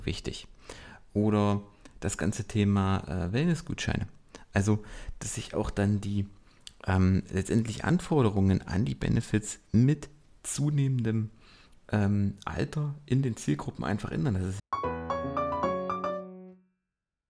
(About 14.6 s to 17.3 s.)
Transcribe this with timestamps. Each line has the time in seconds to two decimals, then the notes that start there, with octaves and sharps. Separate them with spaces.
14.73 C#6
14.83 E2 B4 B5
15.10 C#5 C#6
15.23 C#3
15.37 D5 D6
15.52 B5
15.63 F#3 C#5 C#6
15.90 D6
16.04 D5 D6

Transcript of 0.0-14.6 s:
wichtig. Oder das ganze Thema äh, Wellnessgutscheine. Also, dass sich auch dann die ähm, letztendlich Anforderungen an die Benefits mit zunehmendem ähm, Alter in den Zielgruppen einfach ändern. Das ist